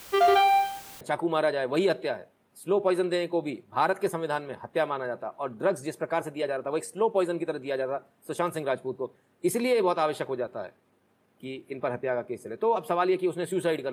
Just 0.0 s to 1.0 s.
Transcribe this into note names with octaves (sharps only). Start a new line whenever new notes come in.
G4
F5
G4
G5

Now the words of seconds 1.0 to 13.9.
चाकू मारा जाए, वही हत्या है। स्लो पॉइजन देने को भी भारत के संविधान में हत्या माना जाता और ड्रग्स जिस प्रकार से दिया जाता है वो एक स्लो पॉइजन की तरह दिया जाता सुशांत सिंह राजपूत को। इसलिए बहुत आवश्यक हो जाता है कि इन पर हत्या का केस चले। तो अब सवाल ये कि उसने सुसाइड कर